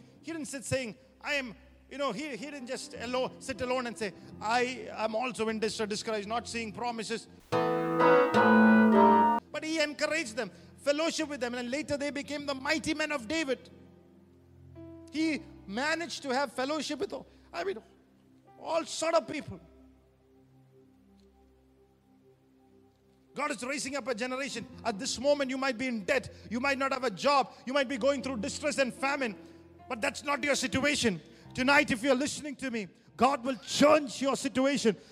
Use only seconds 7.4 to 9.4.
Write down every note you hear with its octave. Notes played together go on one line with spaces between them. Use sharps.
E3 A3 B3
B3 C#4 D#4 E4 E5
A2 E3 F3 A3 A#3 B4
G#2 G3 D4 E4 A#5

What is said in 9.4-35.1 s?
But he encouraged them, fellowship with them, and later they became the mighty men of David. He managed to have fellowship with, all, I mean, all sort of people. God is raising up a generation. At this moment, you might be in debt. You might not have a job. You might be going through distress and famine. But that's not your situation. Tonight, if you're listening to me, God will change your situation.